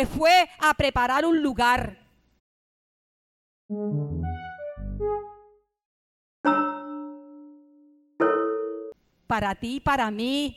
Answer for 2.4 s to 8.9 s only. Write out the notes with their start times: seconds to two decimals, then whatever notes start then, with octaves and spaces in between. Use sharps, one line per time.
3.69 G#3
3.91 D3
4.09 E2
4.23 F#5
4.58 D5
4.76 G1
4.99 G#4
6.45 D4 C#5 A#5 E6
8.20 E4 A4 A#4 C#5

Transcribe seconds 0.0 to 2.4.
Fue a preparar un lugar